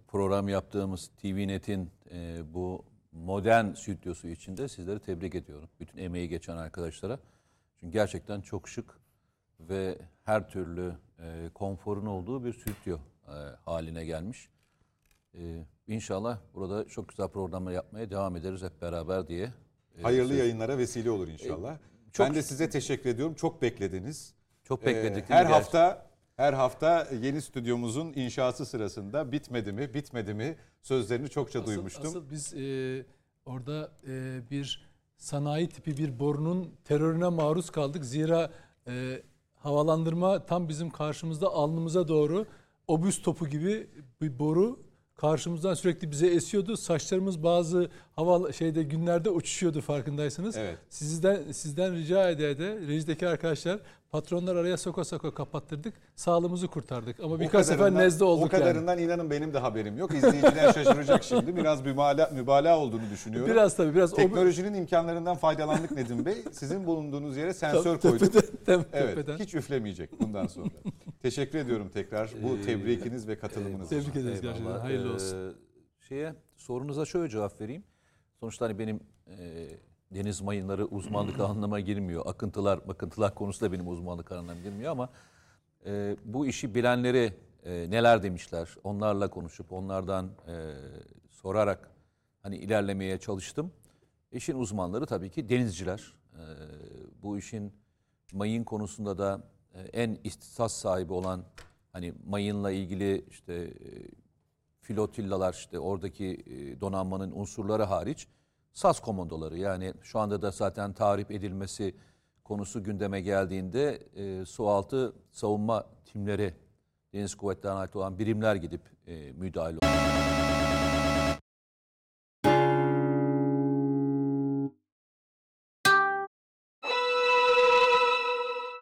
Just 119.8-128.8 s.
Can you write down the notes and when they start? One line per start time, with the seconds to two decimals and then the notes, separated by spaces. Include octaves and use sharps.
119.82 D2 C#4 E5
122.44 C#3 D4 F4
125.85 G4
126.85 B4 E6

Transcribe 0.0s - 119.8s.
program yaptığımız TVNet'in e, bu modern stüdyosu içinde sizleri tebrik ediyorum. Bütün emeği geçen arkadaşlara. Çünkü gerçekten çok şık ve her türlü e, konforun olduğu bir stüdyo e, haline gelmiş. E, inşallah burada çok güzel programlar yapmaya devam ederiz hep beraber diye. e, Hayırlı yayınlara vesile olur inşallah. çok- ben de size teşekkür ediyorum. Çok beklediniz. Çok bekledik. Ee, her hafta her hafta yeni stüdyomuzun inşası sırasında bitmedi mi, bitmedi mi sözlerini çokça Asıl, duymuştum. asıl biz e, orada e, bir sanayi tipi bir borunun terörüne maruz kaldık. Zira e, havalandırma tam bizim karşımızda alnımıza doğru obüs topu gibi bir boru karşımızdan sürekli bize esiyordu. Saçlarımız bazı hava şeyde günlerde uçuşuyordu farkındaysanız. Evet. Sizden sizden rica ede ede rejideki arkadaşlar patronlar araya soka soka kapattırdık. Sağlığımızı kurtardık. Ama O birkaç sefer kadarından- nezle olduk O yani. kadarından inanın benim de haberim yok. İzleyiciler şaşıracak şimdi. Biraz mübalağa, mübalağa olduğunu düşünüyorum. Biraz tabii biraz o- Teknolojinin imkanlarından faydalandık Nedim Bey. Sizin bulunduğunuz yere sensör Tabii, koyduk. tepeden, Evet, tepeden. hiç üflemeyecek bundan sonra. Teşekkür ediyorum tekrar bu tebrikiniz ve katılımınız için. Tebrik ederiz gerçekten. Eyvallah. Hayırlı olsun. Ee, şeye sorunuza şöyle cevap vereyim. Sonuçta hani benim e, deniz mayınları uzmanlık alanıma girmiyor. Akıntılar, bakıntılar konusu da benim uzmanlık alanıma girmiyor ama e, bu işi bilenleri e, neler demişler onlarla konuşup onlardan e, sorarak hani ilerlemeye çalıştım. İşin uzmanları tabii ki denizciler. E, bu işin mayın konusunda da e, en istisas sahibi olan Hani mayınla ilgili işte e, filotillalar işte oradaki e, donanmanın unsurları hariç SAS komandoları yani şu anda da zaten tarif edilmesi konusu gündeme geldiğinde e, sualtı savunma timleri deniz kuvvetlerine ait olan birimler gidip e, müdahale